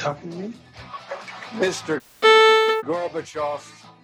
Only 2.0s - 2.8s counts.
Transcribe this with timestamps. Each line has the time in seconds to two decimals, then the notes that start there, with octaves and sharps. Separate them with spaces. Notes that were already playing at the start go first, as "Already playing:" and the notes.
2.23 A4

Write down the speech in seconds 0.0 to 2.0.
Mr.